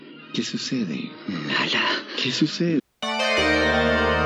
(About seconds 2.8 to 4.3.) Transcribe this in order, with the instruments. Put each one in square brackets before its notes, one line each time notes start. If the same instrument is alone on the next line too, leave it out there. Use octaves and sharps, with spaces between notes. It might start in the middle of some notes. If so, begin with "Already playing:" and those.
[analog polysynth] A3 D5 F#5
C5 D#5
D#2 A#4 D5
A#4
D#3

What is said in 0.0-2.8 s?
¿Qué sucede? Nada. ¿Qué sucede?